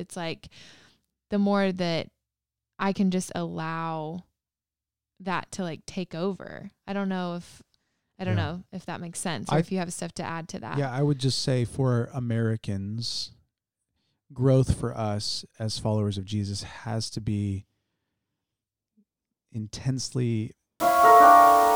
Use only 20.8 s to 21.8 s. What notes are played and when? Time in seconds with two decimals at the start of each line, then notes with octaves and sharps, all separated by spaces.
20.81 E4 C#5 F5
21.03 A4 A#4
21.20 D4 G5 C#6 D6